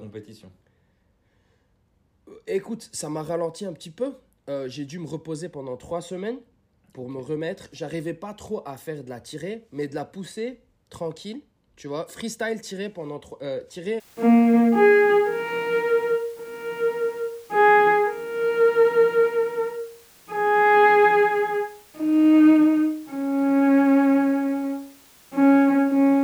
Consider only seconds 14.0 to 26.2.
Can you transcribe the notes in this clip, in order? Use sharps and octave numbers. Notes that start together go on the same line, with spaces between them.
A#3
G#4
A#4
A#4
G#4
A#4
G#4
D#4
C#4
C#4
C#4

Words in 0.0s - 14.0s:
compétition Écoute, ça m'a ralenti un petit peu. Euh, j'ai dû me reposer pendant trois semaines pour me remettre. J'arrivais pas trop à faire de la tirée, mais de la pousser tranquille. Tu vois, freestyle tiré pendant euh, tiré